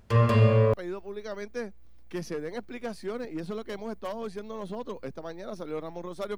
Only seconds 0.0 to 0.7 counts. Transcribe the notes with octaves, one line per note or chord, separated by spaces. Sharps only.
A#2
A2